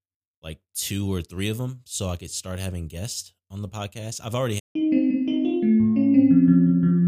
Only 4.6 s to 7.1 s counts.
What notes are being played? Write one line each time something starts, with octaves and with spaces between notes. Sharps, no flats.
D#4
C4
C4
D#4
F4
A3
A2
C#4
C4
F3
F3
F3
F3